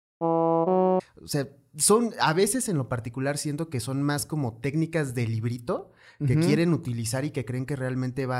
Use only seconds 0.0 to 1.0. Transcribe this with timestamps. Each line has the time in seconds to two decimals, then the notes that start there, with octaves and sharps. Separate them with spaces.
0.22 E3
0.67 F#3